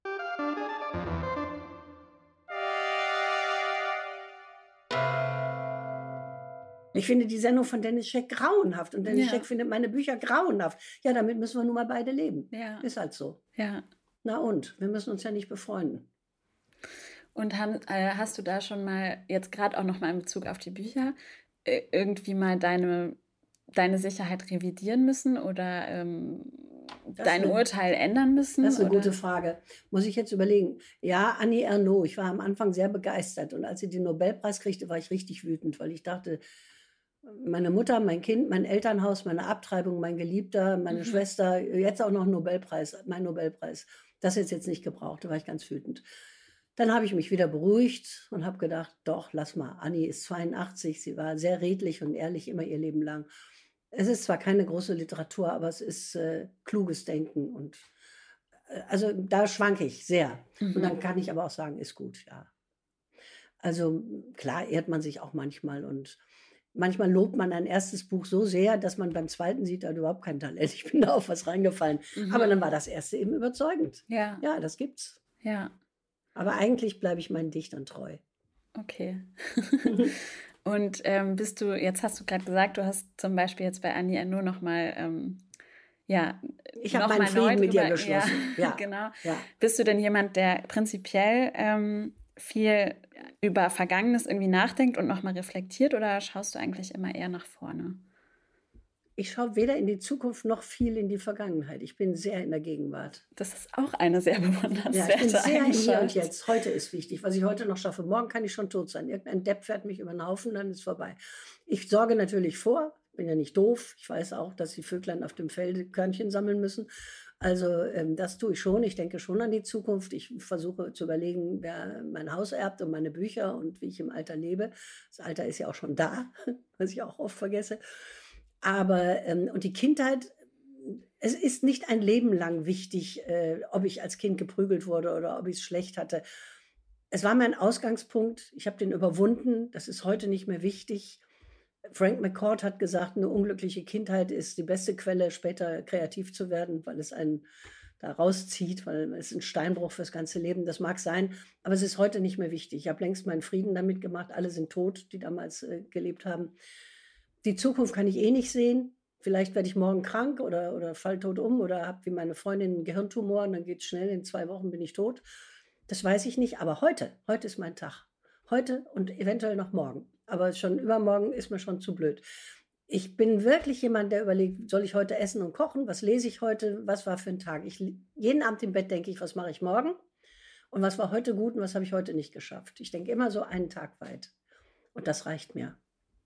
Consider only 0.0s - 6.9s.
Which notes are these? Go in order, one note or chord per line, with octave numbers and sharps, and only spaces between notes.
G4
F5
D4
G#4
A5
D5
F2
E2
C5
D4
G4 D5 D#5 F5 F#5
A2 C3 B4 E5 F5